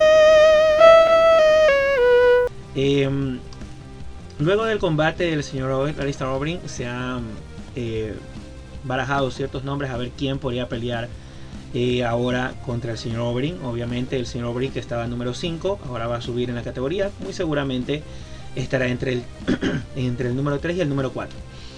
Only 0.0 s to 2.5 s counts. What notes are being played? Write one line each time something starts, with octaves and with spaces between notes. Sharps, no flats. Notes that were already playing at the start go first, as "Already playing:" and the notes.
Already playing: D#5
E5
E5
D#5
C#5
B4